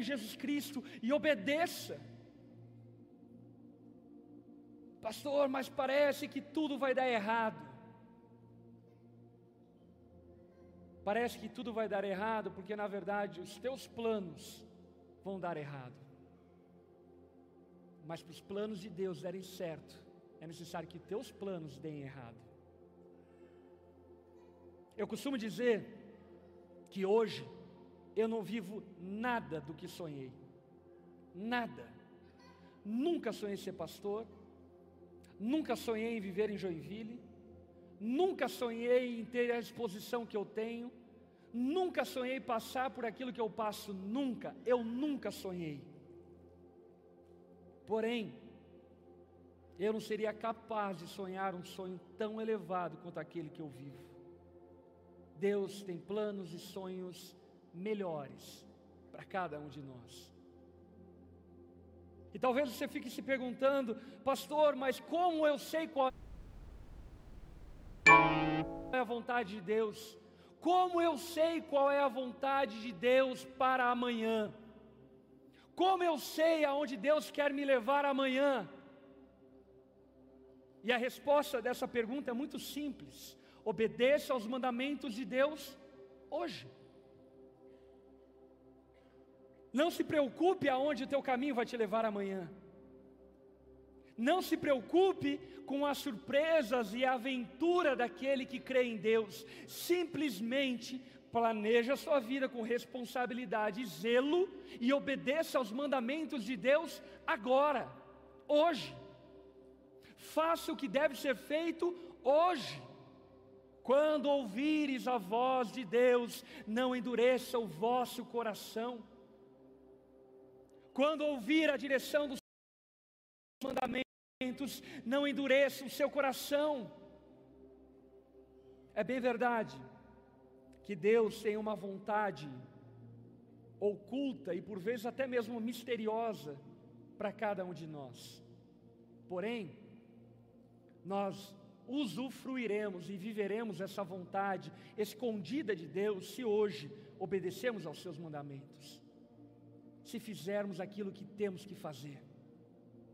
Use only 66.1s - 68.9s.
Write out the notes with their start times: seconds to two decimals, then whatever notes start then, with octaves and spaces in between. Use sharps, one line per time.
68.07 D#3 E3 C#4 A4 B5 C#6 A6 D7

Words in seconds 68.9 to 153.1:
é a vontade de Deus? Como eu sei qual é a vontade de Deus para amanhã? Como eu sei aonde Deus quer me levar amanhã? E a resposta dessa pergunta é muito simples: obedeça aos mandamentos de Deus hoje. Não se preocupe aonde o teu caminho vai te levar amanhã. Não se preocupe com as surpresas e a aventura daquele que crê em Deus. Simplesmente planeja a sua vida com responsabilidade e zelo e obedeça aos mandamentos de Deus agora, hoje. Faça o que deve ser feito hoje. Quando ouvires a voz de Deus, não endureça o vosso coração. Quando ouvir a direção dos mandamentos, não endureça o seu coração. É bem verdade que Deus tem uma vontade oculta e por vezes até mesmo misteriosa para cada um de nós. Porém, nós usufruiremos e viveremos essa vontade escondida de Deus se hoje obedecemos aos seus mandamentos, se fizermos aquilo que temos que fazer